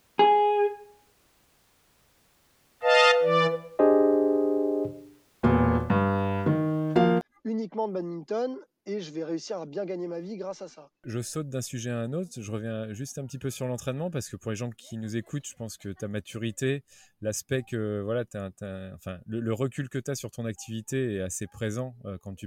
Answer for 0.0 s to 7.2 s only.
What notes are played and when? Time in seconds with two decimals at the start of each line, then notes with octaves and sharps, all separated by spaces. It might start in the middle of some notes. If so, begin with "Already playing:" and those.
0.19 G#4
2.83 B4 D#5 F5 A5
3.23 E3 D5
3.79 D4 G4 G#4 C5 D#5
5.43 E1 A#2 B3
5.90 G2
6.46 D#3
6.96 F3 A#3 F5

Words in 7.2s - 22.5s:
uniquement de badminton et je vais réussir à bien gagner ma vie grâce à ça. Je saute d'un sujet à un autre, je reviens juste un petit peu sur l'entraînement parce que pour les gens qui nous écoutent, je pense que ta maturité, l'aspect que voilà, enfin, le, recul que tu as sur ton activité est assez présent euh, quand tu